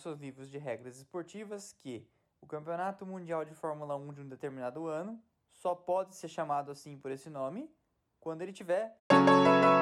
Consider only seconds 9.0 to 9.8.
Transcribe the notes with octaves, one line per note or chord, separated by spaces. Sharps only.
C#3 F#3 C#4 A4 C#5
A4 C#5
B4 E5
B4 E5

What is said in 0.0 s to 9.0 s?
seus livros de regras esportivas, que o Campeonato Mundial de Fórmula 1 de um determinado ano só pode ser chamado assim por esse nome quando ele tiver,